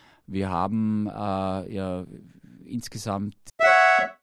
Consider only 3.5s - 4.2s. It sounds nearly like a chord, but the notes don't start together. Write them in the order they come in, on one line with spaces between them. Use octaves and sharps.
E5 F#5 C#5